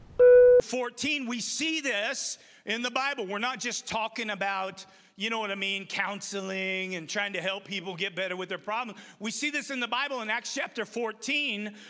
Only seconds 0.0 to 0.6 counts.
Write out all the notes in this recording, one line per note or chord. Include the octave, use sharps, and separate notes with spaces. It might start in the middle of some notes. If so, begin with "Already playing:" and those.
B4